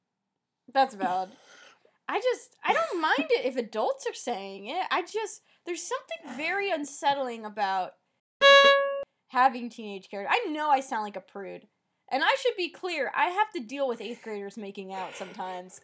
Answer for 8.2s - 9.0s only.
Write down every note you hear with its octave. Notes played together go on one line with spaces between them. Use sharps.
C#5